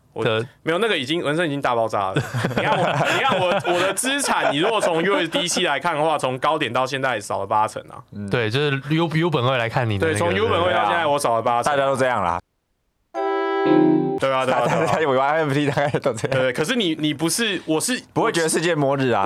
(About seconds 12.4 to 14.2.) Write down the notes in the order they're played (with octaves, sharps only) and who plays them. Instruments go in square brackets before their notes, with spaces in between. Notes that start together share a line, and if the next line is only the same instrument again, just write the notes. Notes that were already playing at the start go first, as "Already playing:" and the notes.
[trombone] E4 [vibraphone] G4 C#5 G5
[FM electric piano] D3 F3 C4 [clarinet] D#4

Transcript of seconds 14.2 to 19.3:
对啊，对啊， 大家以为 NFT 大概都这样。对，可是你你不是，我是不会觉得世界末日啊。